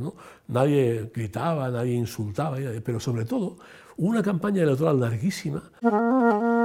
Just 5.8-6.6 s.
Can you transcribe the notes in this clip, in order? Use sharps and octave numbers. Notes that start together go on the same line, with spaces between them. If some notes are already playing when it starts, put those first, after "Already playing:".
A#3
G#3
A#3
C4
A#3
G#3
A#3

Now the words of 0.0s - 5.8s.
¿no? Nadie gritaba, nadie insultaba, pero sobre todo una campaña electoral larguísima